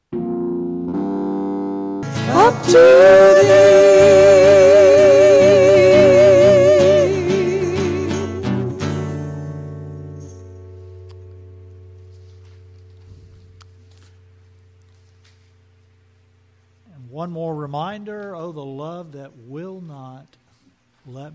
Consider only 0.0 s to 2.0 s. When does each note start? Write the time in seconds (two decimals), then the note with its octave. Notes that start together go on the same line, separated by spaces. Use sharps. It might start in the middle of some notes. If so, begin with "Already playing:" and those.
0.12 F2 E3 G3 A#3 F4
0.87 F2
0.93 G2 E3 G3 A#3 F4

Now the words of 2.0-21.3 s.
up to thee. Let